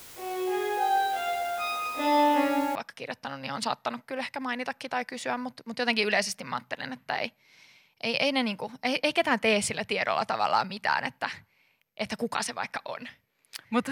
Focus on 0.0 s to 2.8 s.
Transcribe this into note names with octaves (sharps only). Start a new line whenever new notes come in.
F#4
G#4
G5
F5
D#6
D4
C#4